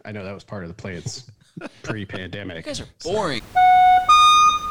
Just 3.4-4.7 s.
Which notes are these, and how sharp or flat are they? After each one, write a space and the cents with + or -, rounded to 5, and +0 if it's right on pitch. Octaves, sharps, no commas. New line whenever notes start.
F#5 -15
D#6 -25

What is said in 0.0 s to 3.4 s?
I know that was part of the plans pre-pandemic. You guys are boring.